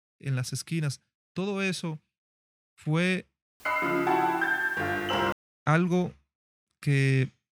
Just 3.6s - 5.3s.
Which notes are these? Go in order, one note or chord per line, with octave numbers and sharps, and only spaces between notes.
D#5 B5 E6 F#6 C7 C#7
C#3 F3
E4 F#4 F#5 G5 A5
G6 A6
G1 F4
C2 F4 A#4 C5 E6 F#7